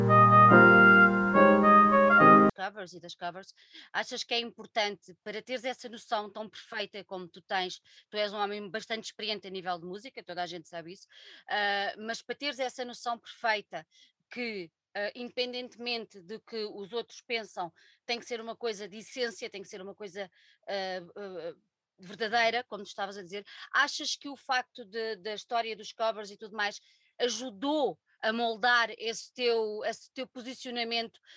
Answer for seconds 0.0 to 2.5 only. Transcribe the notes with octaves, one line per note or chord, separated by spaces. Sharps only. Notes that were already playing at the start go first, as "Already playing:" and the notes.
Already playing: A#2 G3 A#3
D#5
D#5
G3 A#3 F4 C5 F5
G#3 D#4 G4 C5 C#5
D#5
C#5
F5
D#3 G#3 C4 G4 D#5